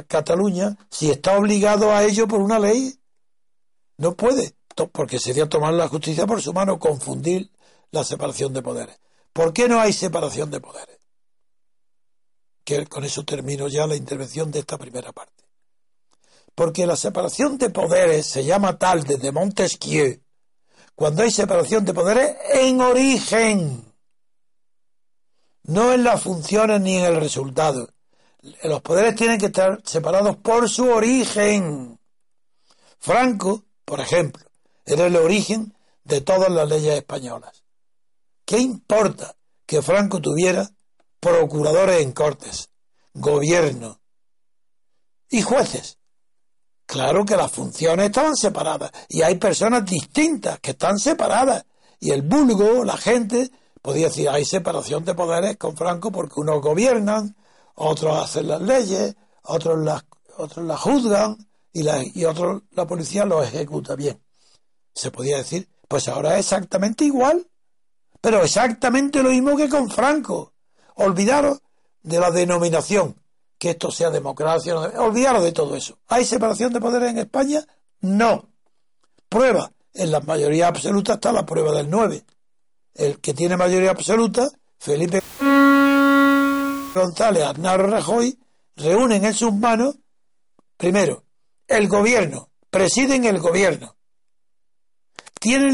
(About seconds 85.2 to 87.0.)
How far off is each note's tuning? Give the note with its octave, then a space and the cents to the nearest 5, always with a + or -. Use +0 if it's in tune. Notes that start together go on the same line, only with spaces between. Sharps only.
C#4 +5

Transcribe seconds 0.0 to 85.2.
Cataluña si está obligado a ello por una ley. No puede, porque sería tomar la justicia por su mano, confundir la separación de poderes. ¿Por qué no hay separación de poderes? Que con eso termino ya la intervención de esta primera parte. Porque la separación de poderes se llama tal desde Montesquieu cuando hay separación de poderes en origen, no en las funciones ni en el resultado. Los poderes tienen que estar separados por su origen. Franco, por ejemplo, era el origen de todas las leyes españolas. ¿Qué importa que Franco tuviera procuradores en cortes, gobierno y jueces? Claro que las funciones estaban separadas y hay personas distintas que están separadas. Y el vulgo, la gente, podía decir, hay separación de poderes con Franco porque unos gobiernan, otros hacen las leyes, otros las, otros las juzgan y, la, y otros la policía los ejecuta bien. Se podía decir, pues ahora es exactamente igual, pero exactamente lo mismo que con Franco. Olvidaros de la denominación que esto sea democracia. No, de todo eso. ¿Hay separación de poderes en España? No. Prueba. En la mayoría absoluta está la prueba del 9. El que tiene mayoría absoluta, Felipe